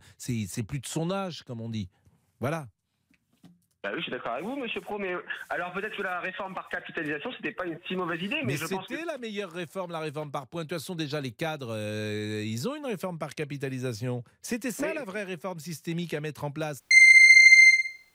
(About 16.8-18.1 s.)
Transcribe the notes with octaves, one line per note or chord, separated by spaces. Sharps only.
C7